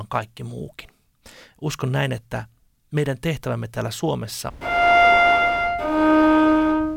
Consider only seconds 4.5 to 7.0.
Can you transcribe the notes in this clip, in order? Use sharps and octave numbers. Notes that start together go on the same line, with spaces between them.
F5
D#4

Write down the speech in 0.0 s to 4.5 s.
on kaikki muukin. Uskon näin, että meidän tehtävämme täällä Suomessa